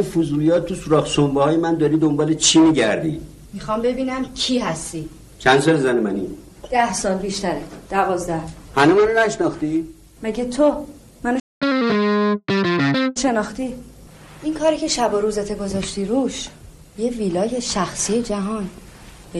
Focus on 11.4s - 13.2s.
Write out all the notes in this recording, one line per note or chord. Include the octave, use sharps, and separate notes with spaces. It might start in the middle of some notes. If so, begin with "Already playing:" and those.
C#4
C4
A#3
G#3
G3
F3
C#3
C4